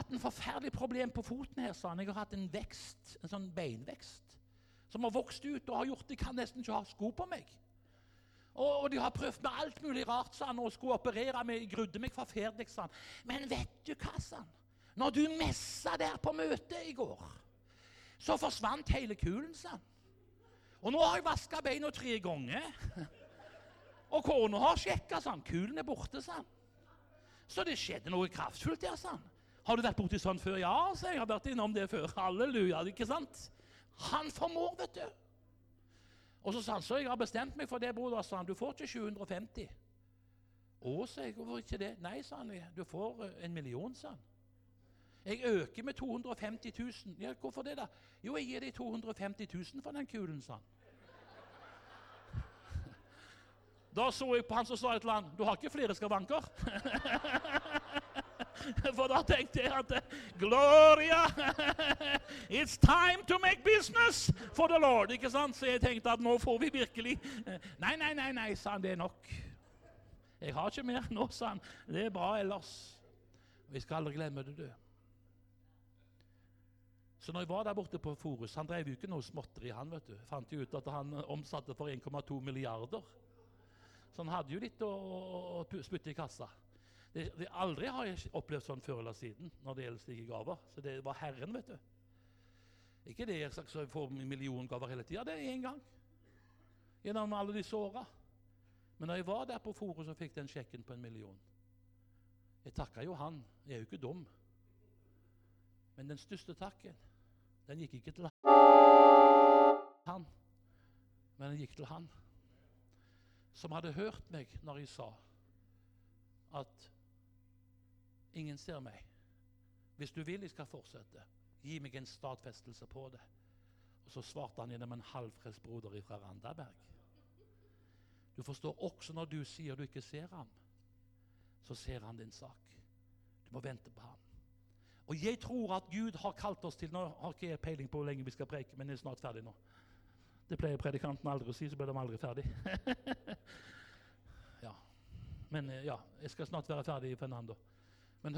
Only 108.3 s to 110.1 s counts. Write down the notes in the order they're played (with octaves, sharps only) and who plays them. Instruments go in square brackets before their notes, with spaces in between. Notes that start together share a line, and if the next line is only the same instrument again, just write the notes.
[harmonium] C#4 D4 G4 G#4 D5 F5